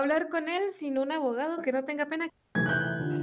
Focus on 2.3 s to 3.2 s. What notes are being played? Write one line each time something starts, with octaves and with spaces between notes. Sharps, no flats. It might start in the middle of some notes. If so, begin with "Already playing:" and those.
C3 E3 A3 G#6
F#6
G6
D3 F3